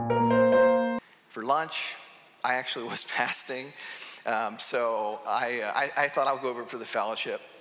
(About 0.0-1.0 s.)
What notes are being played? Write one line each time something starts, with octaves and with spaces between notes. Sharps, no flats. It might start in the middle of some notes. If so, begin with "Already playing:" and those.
Already playing: A#2
A#4
A#3
C5
A#3 C5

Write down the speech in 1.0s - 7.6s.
for lunch. I actually was fasting, um, so I, uh, I, I, thought I would go over for the fellowship.